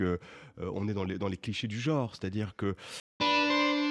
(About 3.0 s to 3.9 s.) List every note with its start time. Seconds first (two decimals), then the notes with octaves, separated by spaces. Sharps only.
3.21 D4 B4
3.50 C5